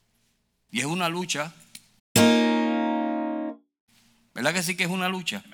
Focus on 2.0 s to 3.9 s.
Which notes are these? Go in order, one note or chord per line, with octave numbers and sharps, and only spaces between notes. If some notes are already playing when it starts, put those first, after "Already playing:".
A#3 C#4 D#4 F4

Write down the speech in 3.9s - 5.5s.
¿Verdad que sí que es una lucha?